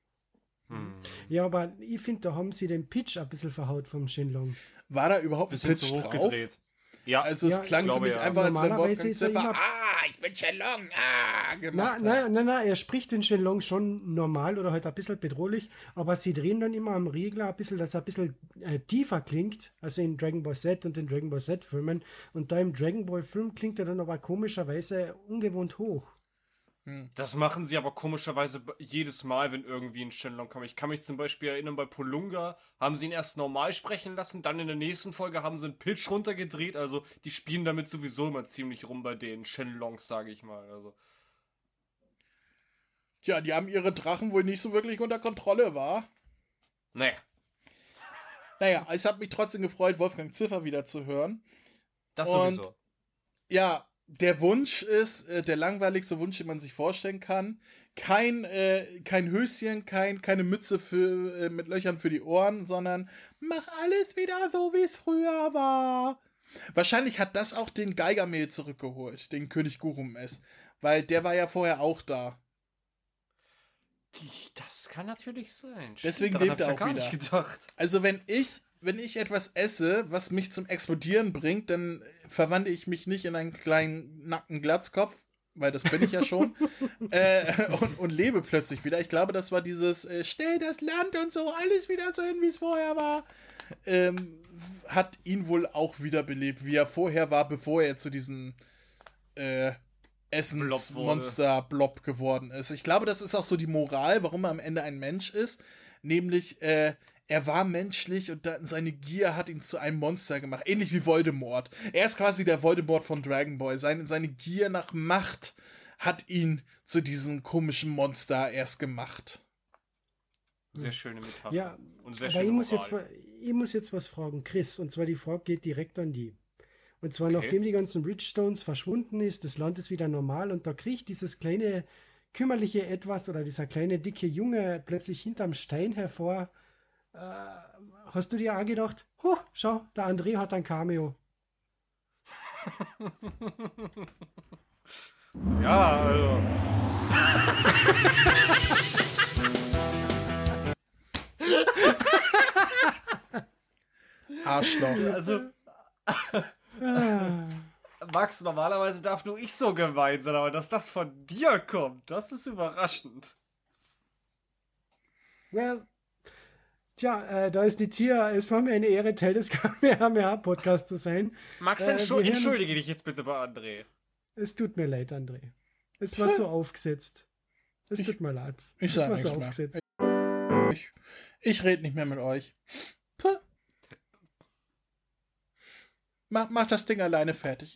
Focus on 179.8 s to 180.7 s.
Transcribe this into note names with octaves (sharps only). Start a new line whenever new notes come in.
G3 B3 D4
A2 E3 G3 B3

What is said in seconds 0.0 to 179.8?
Hm. Ja, aber ich finde, da haben sie den Pitch ein bisschen verhaut vom Shenlong. War da überhaupt ein Pitch drauf? Ja, also es ja, klang für mich ja. einfach, als wenn Wolfgang Ziffer, ah, ich bin Shenlong, ah, gemacht na, na, na, na, er spricht den Shenlong schon normal oder halt ein bisschen bedrohlich, aber sie drehen dann immer am Regler ein bisschen, dass er ein bisschen äh, tiefer klingt, also in Dragon Ball Z und den Dragon Ball Z Filmen und da im Dragon Ball Film klingt er dann aber komischerweise ungewohnt hoch. Hm. Das machen sie aber komischerweise jedes Mal, wenn irgendwie ein Shenlong kommt. Ich kann mich zum Beispiel erinnern, bei Polunga haben sie ihn erst normal sprechen lassen, dann in der nächsten Folge haben sie einen Pitch runtergedreht. Also die spielen damit sowieso immer ziemlich rum bei den Shenlongs, sage ich mal. Also. Tja, die haben ihre Drachen wohl nicht so wirklich unter Kontrolle, war? Nee. Naja, es hat mich trotzdem gefreut, Wolfgang Ziffer wieder zu hören. Das Und, sowieso. Ja, der Wunsch ist, äh, der langweiligste Wunsch, den man sich vorstellen kann. Kein, äh, kein Höschen, kein, keine Mütze für, äh, mit Löchern für die Ohren, sondern mach alles wieder so, wie es früher war. Wahrscheinlich hat das auch den Geigermehl zurückgeholt, den König Gurumes, weil der war ja vorher auch da. Das kann natürlich sein. Deswegen lebt er auch wieder. Also wenn ich wenn ich etwas esse, was mich zum Explodieren bringt, dann verwandle ich mich nicht in einen kleinen nackten Glatzkopf, weil das bin ich ja schon, äh, und, und lebe plötzlich wieder. Ich glaube, das war dieses äh, Stell das Land und so, alles wieder so hin, wie es vorher war. Ähm, hat ihn wohl auch wiederbelebt, wie er vorher war, bevor er zu diesem äh, Essensmonster-Blob geworden ist. Ich glaube, das ist auch so die Moral, warum er am Ende ein Mensch ist. Nämlich, äh, er war menschlich und dann seine Gier hat ihn zu einem Monster gemacht. Ähnlich wie Voldemort. Er ist quasi der Voldemort von Dragon Ball. Seine, seine Gier nach Macht hat ihn zu diesem komischen Monster erst gemacht. Sehr schöne Metapher. Ja, und sehr aber ich muss, jetzt, ich muss jetzt was fragen, Chris. Und zwar die Frage geht direkt an die. Und zwar, okay. nachdem die ganzen Ridgestones verschwunden ist, das Land ist wieder normal und da kriegt dieses kleine kümmerliche Etwas oder dieser kleine dicke Junge plötzlich hinterm Stein hervor äh, hast du dir auch gedacht, huh, schau, der André hat ein Cameo. ja, also. Arschloch. Also. Max, normalerweise darf nur ich so gemein sein, aber dass das von dir kommt, das ist überraschend. Well, Tja, äh, da ist die Tier. Es war mir eine Ehre, Teil des Kamehameha-Podcasts zu sein. Max, äh, entschuldige dich jetzt bitte bei André. Es tut mir leid, André. Es war so aufgesetzt. Es ich, tut mir leid. Ich sag war so aufgesetzt.